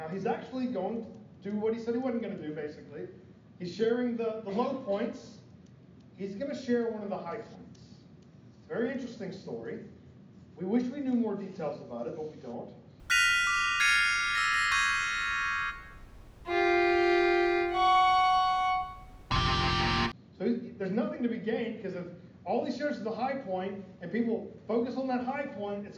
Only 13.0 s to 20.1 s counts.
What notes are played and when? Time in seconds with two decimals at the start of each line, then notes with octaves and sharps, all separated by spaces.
13.10 F6 F#6 A#6 B6 D#7 F7
13.47 D6
13.80 F6 G#6 A6 C7 C#7 D#7
14.35 E6 A#6
14.54 A#6
14.72 C#6 G6 G#6 A#6 D#7
16.47 F4 G4
17.72 F#5 C#6
19.32 F1 A#1 A#2 G4